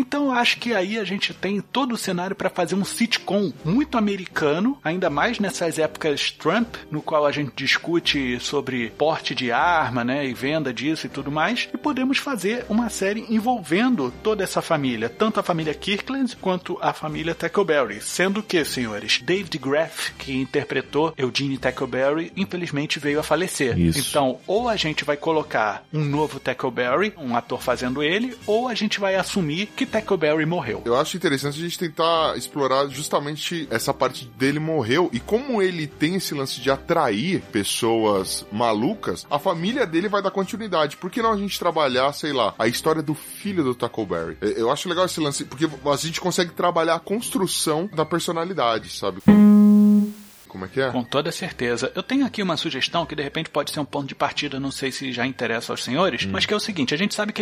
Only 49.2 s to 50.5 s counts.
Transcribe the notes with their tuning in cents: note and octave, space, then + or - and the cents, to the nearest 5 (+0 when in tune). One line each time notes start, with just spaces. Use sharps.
G#3 +0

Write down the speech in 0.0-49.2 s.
Então acho que aí a gente tem todo o cenário para fazer um sitcom muito americano, ainda mais nessas épocas Trump, no qual a gente discute sobre porte de arma, né, e venda disso e tudo mais, e podemos fazer uma série envolvendo toda essa família, tanto a família Kirkland quanto a família Tackleberry, sendo que, senhores, David Graff, que interpretou Eugene Tackleberry, infelizmente veio a falecer. Isso. Então, ou a gente vai colocar um novo Tackleberry, um ator fazendo ele, ou a gente vai assumir que Tackleberry morreu. Eu acho interessante a gente tentar explorar justamente essa parte dele morreu e como ele tem esse lance de atrair pessoas malucas, a família dele vai dar continuidade. Por que não a gente trabalhar, sei lá, a história do filho do Tackleberry? Eu acho legal esse lance, porque a gente consegue trabalhar a construção da personalidade, sabe